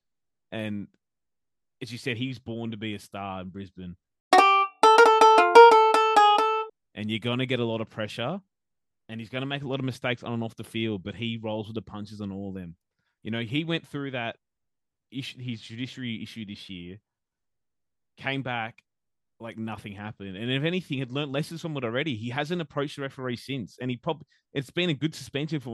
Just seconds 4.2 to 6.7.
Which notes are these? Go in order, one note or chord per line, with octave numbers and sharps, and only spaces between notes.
F#4
G4
A4
A#4
A4
A4
F4
A#4
A4
A4
G#4
A4